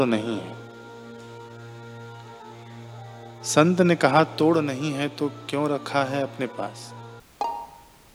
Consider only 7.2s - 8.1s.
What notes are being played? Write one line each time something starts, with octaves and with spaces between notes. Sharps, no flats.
G#5 A#5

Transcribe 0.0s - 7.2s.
नहीं है। संत ने कहा, तोड़ नहीं है तो क्यों रखा है अपने पास?